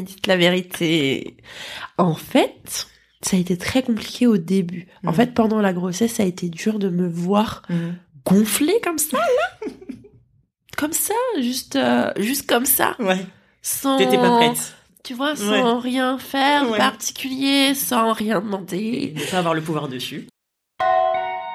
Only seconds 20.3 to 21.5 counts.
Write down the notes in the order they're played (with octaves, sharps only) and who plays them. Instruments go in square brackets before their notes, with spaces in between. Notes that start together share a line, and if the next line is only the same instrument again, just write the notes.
[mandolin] F#4 [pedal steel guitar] E5 C6
[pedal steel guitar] F#5 A#5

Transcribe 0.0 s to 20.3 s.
Dites la vérité. En fait, ça a été très compliqué au début. En Mhm. fait, pendant la grossesse, ça a été dur de me voir gonfler comme ça, là. Comme ça, juste, euh, juste comme ça. Ouais. Sans, T'étais pas prête. Tu vois, sans rien faire Ouais. particulier, sans rien demander. Ne pas avoir le pouvoir dessus.